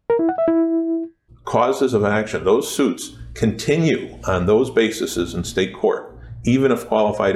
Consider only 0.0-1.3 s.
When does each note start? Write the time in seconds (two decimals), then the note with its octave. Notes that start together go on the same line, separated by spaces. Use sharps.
0.10 A#4
0.19 E4
0.29 F#5
0.38 E5
0.48 E4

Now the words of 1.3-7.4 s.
causes of action, those suits, continue on those bases in state court, even if qualified